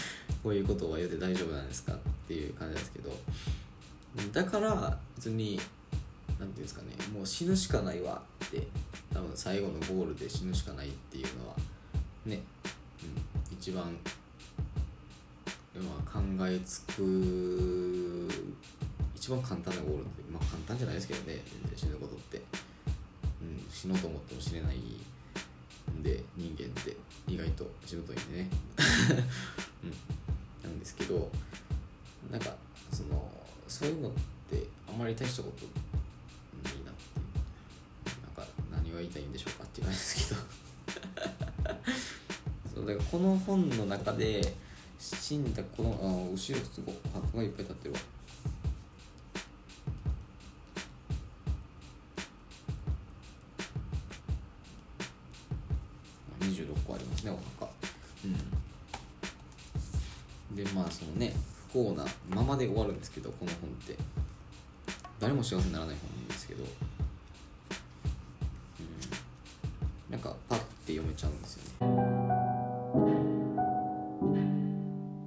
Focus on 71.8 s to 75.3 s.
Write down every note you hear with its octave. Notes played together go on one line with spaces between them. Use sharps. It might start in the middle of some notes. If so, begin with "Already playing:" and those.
Already playing: B2 G3 F#5
G5
F#5
C3 D#3 G#3
F#5
D3 G3